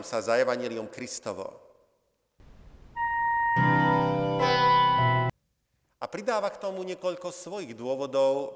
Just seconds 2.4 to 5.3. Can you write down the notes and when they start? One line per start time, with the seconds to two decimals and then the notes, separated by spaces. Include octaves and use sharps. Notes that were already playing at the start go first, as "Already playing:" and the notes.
2.97 A#5
3.56 G2 C3 E3 G3
4.39 B3 C4 B5
4.97 B2 E5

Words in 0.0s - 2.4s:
sa za evanilium Kristovo.